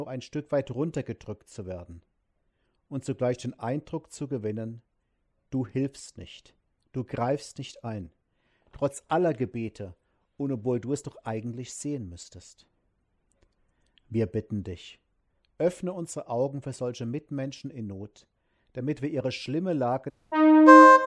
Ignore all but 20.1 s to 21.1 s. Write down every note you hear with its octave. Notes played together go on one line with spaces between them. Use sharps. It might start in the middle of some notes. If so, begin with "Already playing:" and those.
D#4
C5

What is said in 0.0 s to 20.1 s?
noch ein Stück weit runtergedrückt zu werden, und zugleich den Eindruck zu gewinnen, du hilfst nicht, du greifst nicht ein, trotz aller Gebete und obwohl du es doch eigentlich sehen müsstest. Wir bitten dich, öffne unsere Augen für solche Mitmenschen in Not, damit wir ihre schlimme Lage